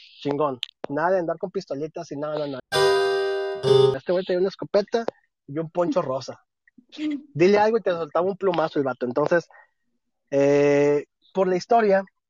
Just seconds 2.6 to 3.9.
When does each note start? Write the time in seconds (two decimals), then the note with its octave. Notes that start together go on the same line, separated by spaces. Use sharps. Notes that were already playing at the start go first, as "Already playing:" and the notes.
2.72 G4 B4 D#5 F5 G5
3.63 C3 G#3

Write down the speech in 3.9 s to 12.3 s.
Este güey trae una escopeta y un poncho rosa. Dile algo y te soltaba un plumazo el vato. Entonces, eh, por la historia